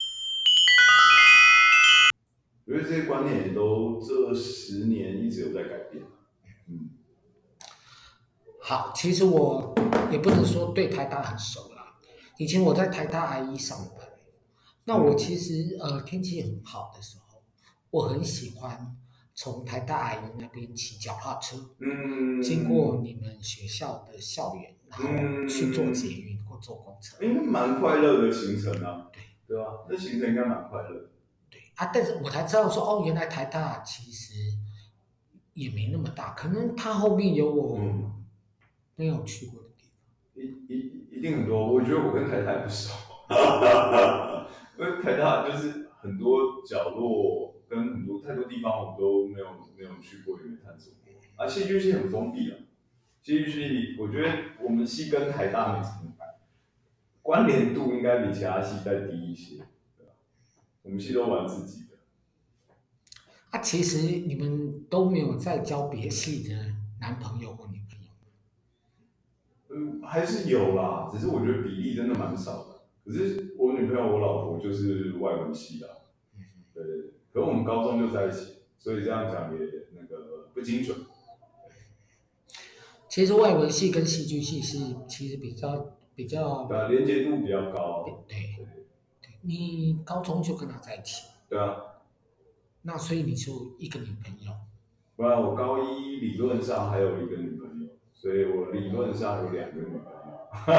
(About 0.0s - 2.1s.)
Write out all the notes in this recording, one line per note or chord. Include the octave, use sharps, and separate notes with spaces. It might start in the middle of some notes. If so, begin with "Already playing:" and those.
Already playing: G7
F#7
G7
B6
F#6
D#6
E6
D#7
C7
D#7
E7
G7
F#7